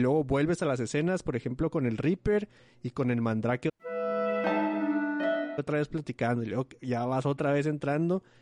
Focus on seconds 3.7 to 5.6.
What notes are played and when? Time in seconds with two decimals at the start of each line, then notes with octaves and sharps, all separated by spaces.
3.85 G#3 B4 E5
4.44 D#4 A5
4.79 D4
5.20 B3 D#5 E5